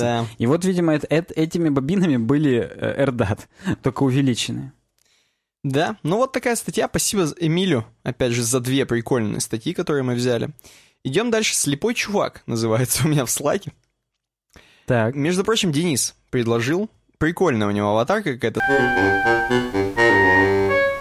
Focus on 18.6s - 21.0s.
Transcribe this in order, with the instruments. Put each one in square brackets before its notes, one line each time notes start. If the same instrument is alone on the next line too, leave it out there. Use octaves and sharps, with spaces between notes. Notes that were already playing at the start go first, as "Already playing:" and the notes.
Already playing: [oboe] G5
[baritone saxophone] C#3
B2
F#2
G2
A#2
B2
G2
[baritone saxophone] A#2 [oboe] A#5
[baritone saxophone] G2
F#2
G2
[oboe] C#5